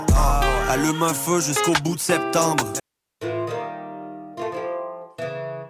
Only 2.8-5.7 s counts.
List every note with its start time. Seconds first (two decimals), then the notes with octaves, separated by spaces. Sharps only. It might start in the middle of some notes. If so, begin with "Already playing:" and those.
3.21 A2 E3 F4
3.47 D#3 G3 A#3
4.37 A3 A#3 F4
4.52 F3 E4 G4
5.18 C#3 E3